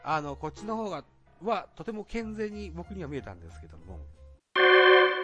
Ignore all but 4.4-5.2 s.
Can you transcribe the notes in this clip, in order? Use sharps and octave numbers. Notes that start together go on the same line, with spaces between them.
F#4 C5 D5 C6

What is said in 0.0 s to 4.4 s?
あの、こっちの方が、は、とても健全に僕には見えたんですけども、